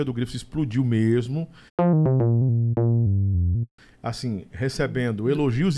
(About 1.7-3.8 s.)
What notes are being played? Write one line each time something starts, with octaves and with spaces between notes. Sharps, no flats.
F3
D#3
C3
A#2
C3
A#2
A#2
G2
F2
A#2